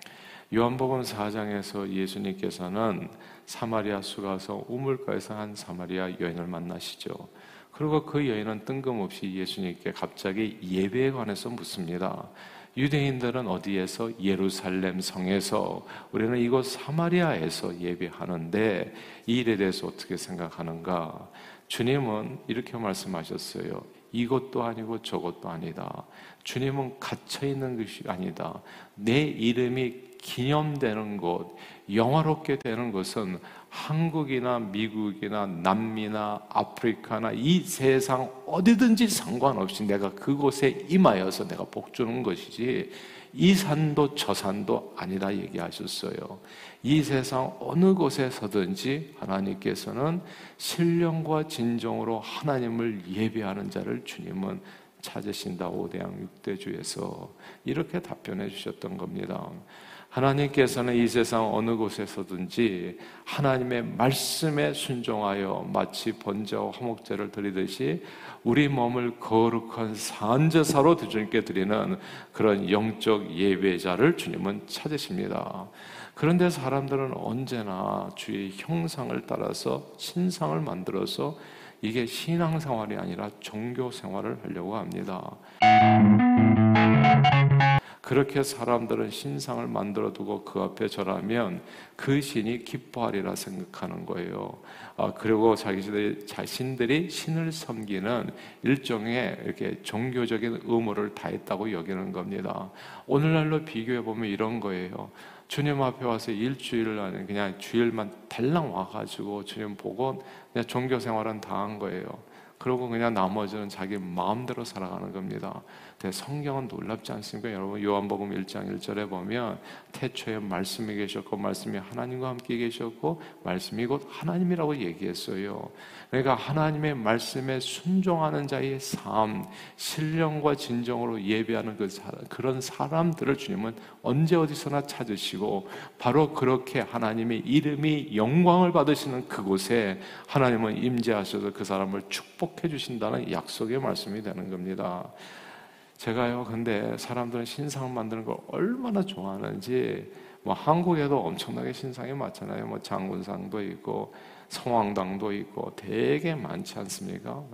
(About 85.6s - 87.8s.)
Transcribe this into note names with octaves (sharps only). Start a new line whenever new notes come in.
A2 F#5
A2
G#3
B3
A2
A2
A3 G#5
C#3
F#5
C#3
F#5
C#3 G#5
C#3
G#5